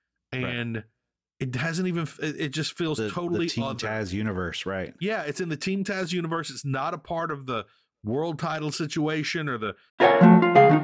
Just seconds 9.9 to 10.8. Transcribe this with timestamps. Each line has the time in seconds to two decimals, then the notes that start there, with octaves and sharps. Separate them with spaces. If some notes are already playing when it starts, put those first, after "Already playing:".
10.00 E4 F4 A#4 B4 C#5 F#5
10.21 F3 F#3 A3
10.42 F4
10.55 C#2 G#4 F5
10.69 D#3 D4 D#4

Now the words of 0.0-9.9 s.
and it hasn't even. It, it just feels The, totally the Team other. Taz universe, right? Yeah, it's in the Team Taz universe. It's not a part of the world title situation or the